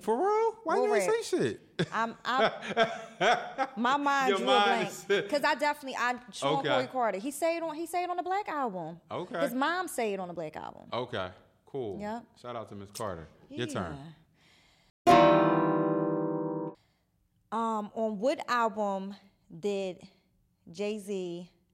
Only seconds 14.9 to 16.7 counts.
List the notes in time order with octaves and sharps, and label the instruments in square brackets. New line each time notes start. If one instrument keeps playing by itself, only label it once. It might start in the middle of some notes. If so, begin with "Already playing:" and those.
[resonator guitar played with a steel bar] D#3 E3 G3 B3 F4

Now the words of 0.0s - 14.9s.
For real? Why Real you ain't say shit? I'm, I'm my mind Your drew mind a blank because I definitely I Sean Okay. Corey Carter. He said it on he say it on the Black album. Okay. His mom said it on the Black album. Okay, cool. Yeah. Shout out to Miss Carter. Your turn.